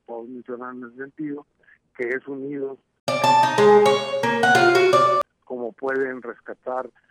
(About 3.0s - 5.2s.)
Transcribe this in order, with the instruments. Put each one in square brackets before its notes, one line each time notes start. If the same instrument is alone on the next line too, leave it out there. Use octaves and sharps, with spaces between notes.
[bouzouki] D5
A5
D#4
G#3
C#5
A#3
F#5
F4
F#4
D5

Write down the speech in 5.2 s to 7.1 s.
como pueden rescatar